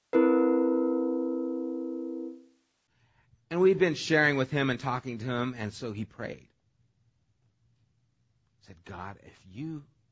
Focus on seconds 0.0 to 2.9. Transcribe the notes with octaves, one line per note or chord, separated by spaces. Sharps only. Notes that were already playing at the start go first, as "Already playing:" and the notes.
C4 E4 A#4 B4